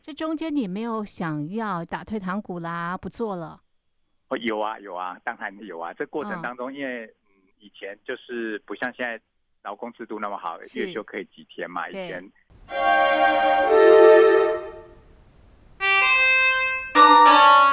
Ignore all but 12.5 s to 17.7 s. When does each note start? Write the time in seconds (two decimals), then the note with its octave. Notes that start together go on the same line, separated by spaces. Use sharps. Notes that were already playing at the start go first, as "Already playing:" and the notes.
12.69 D#4 C#5 F5 G5
13.66 F4 G4 A4 D#5
15.81 G4
16.01 C5
16.95 D4 B4 A#5 D6
17.25 C#4 D5 A5 B5